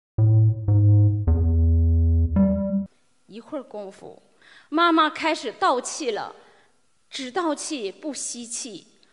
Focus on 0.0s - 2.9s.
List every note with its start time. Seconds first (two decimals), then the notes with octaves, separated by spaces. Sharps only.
0.18 A2
0.68 G#2
1.27 E2
2.36 G3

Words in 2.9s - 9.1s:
一会儿功夫，妈妈开始倒气了，只倒气不吸气。